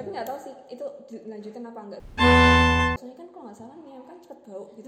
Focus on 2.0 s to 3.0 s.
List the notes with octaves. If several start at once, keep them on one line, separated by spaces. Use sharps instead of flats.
E2 B3 A5 C6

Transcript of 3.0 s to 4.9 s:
Soalnya kan kalau nggak salah mie ayam kan cepet bau gitu.